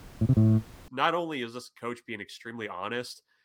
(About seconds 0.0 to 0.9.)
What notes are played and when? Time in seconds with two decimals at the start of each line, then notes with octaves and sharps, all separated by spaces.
0.21 A2
0.29 C3
0.37 A2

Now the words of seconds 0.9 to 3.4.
not only is this coach being extremely honest,